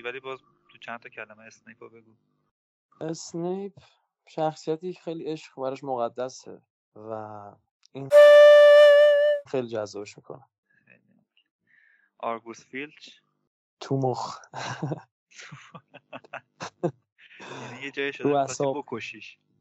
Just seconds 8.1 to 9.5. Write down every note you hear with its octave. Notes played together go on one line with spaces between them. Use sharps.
D5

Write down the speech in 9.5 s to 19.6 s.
خیلی جذابش می‌کنه. آرگوس فیلچ؟ تو مخ. یعنی یه جای شده بکشیش.